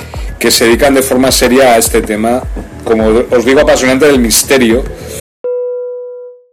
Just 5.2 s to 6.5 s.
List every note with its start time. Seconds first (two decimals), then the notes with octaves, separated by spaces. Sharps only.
5.44 B4